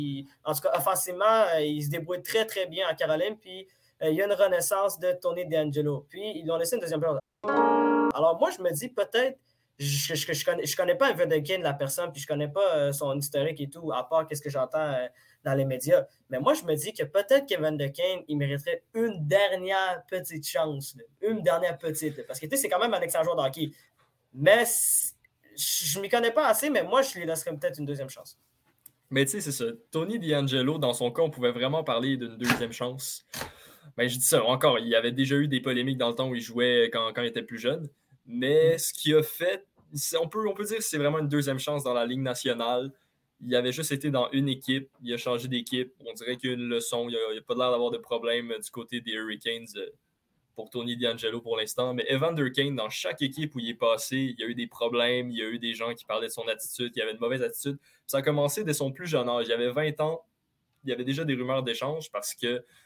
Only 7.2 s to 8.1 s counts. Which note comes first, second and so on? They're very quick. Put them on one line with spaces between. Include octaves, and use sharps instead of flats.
G#3 C#4 D3 A#3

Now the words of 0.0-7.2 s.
en tout cas, offensivement, il se débrouille très, très bien en Caroline. Puis il y a une renaissance de Tony D'Angelo. Puis ils lui ont laissé une deuxième chance.